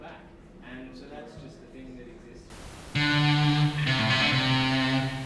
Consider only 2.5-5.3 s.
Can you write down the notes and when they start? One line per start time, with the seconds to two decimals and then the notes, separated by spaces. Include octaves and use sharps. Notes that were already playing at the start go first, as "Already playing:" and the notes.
2.96 D3
3.87 C3
3.98 A2
4.10 C3
4.21 D3
4.33 C3